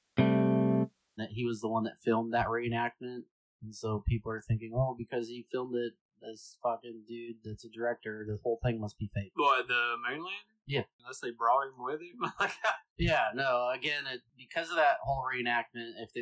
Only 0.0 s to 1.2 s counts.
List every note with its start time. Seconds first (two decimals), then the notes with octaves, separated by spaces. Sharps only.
0.18 C3 G3 A3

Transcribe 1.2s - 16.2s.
that he was the one that filmed that reenactment, and so people are thinking, oh, because he filmed it, this fucking dude that's a director, the whole thing must be fake. What, the moon landing? Yeah. Unless they brought him with him. Yeah, no, again, it, because of that whole reenactment, if they